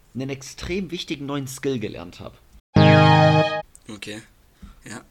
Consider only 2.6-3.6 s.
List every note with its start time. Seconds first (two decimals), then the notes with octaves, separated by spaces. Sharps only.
2.76 G#2 C3 D#3 D#5 G#5